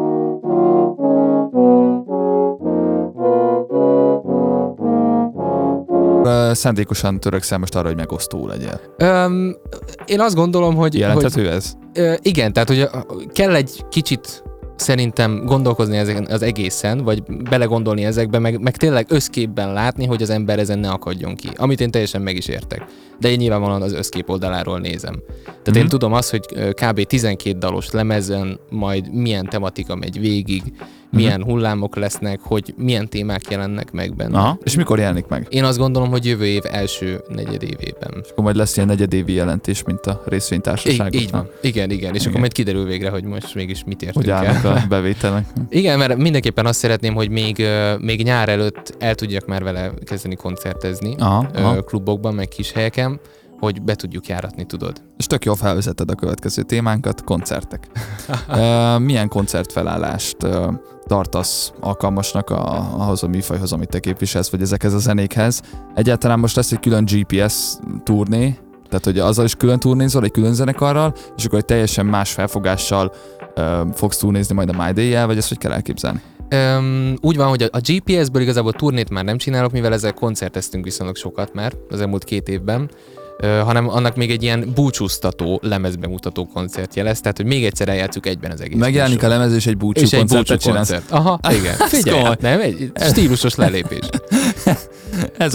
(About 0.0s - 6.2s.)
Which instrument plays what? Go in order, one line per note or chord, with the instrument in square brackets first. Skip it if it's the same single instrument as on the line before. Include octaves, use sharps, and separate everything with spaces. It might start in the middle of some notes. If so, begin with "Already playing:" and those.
Already playing: [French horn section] D#3 A#3 D#4 F#4
D#3 F#3 A#3 F4
D#3 G#3 C#4
B2 F#3 B3
F#3 C#4 G#4
F2 F3 A#3 D#4
B2 A#3 F4 B4
C#3 G#3 C#4 F#4 B4
F#2 C#3 F#3 B3
G#2 D#3 A#3
F#2 C#3 F3 G#3 C#4
F2 F3 G#3 C#4 F4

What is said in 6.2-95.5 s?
uh, szándékosan törekszel most arra, hogy megosztó legyél. Öm, én azt gondolom, hogy, hogy Jelenthető ez? Ö, igen, tehát hogy kell egy kicsit szerintem gondolkozni ezeken az egészen, vagy belegondolni ezekbe, meg, meg tényleg összképben látni, hogy az ember ezen ne akadjon ki. Amit én teljesen meg is értek. De én nyilvánvalóan az összkép oldaláról nézem. Tehát Mhm. én tudom azt, hogy kb. 12 dalos lemezen majd milyen tematika megy végig, milyen hullámok lesznek, hogy milyen témák jelennek meg benne. Aha. És mikor jelenik meg? Én azt gondolom, hogy jövő év első negyedévében. Akkor majd lesz ilyen negyedévi jelentés, mint a Így, részvénytársaságoknak. így van. Igen, igen. És Igen. akkor majd kiderül végre, hogy most mégis mit értünk Hogy el. a bevételek. Igen, mert mindenképpen azt szeretném, hogy még, még nyár előtt el tudjak már vele kezdeni koncertezni Aha, aha. klubokban, meg kis helyeken, hogy be tudjuk járatni, tudod. És tök jól felvezeted a következő témánkat, koncertek. Milyen koncertfelállást tartasz alkalmasnak a, ahhoz a műfajhoz, amit te képviselsz, vagy ezekhez a zenékhez? Egyáltalán most lesz egy külön GPS turné, tehát hogy azzal is külön turnézol, egy külön zenekarral, és akkor egy teljesen más felfogással ö, fogsz turnézni majd a My Day-jel, vagy ezt hogy kell elképzelni? Öm, úgy van, hogy a, a GPS-ből igazából turnét már nem csinálok, mivel ezzel koncerteztünk viszonylag sokat már az elmúlt két évben, hanem annak még egy ilyen búcsúztató, lemezbemutató koncertje lesz, tehát hogy még egyszer eljátszuk egyben az egész. Megjelenik a lemez, és egy búcsú és egy búcsú koncert. Aha, igen. Figyelj, hát nem, egy stílusos lelépés. Ez